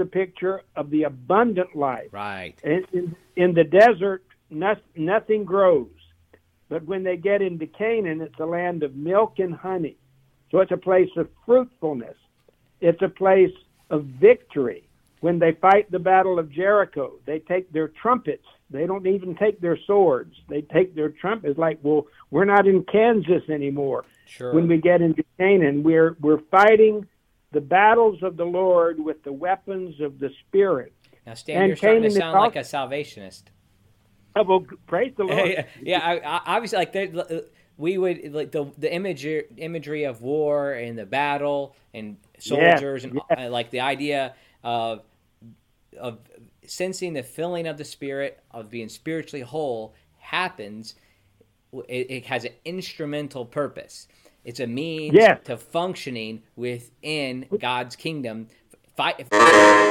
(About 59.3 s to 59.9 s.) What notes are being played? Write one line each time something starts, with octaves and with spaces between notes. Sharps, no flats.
G#2
A#2
E3
G#2